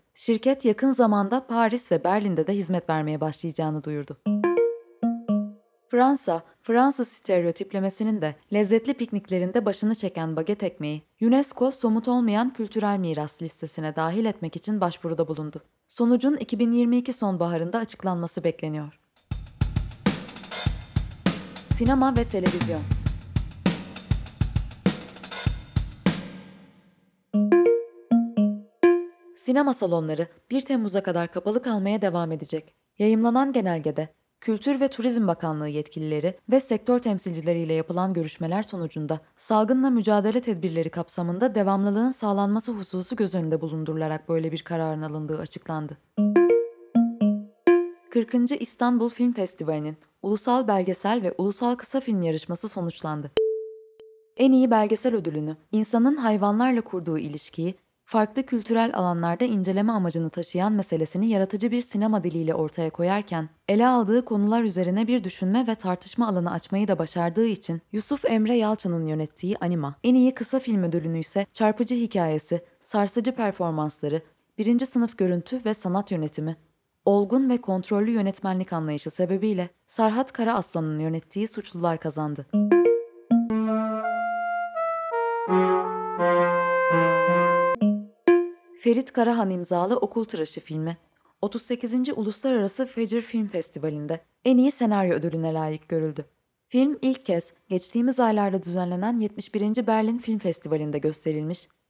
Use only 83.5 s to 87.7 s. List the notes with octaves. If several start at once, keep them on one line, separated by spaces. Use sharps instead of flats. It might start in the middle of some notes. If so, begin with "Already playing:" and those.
Already playing: A3
E5
F5
E5
A#4
F#3 G#4
A4
F3 C5
E3
F3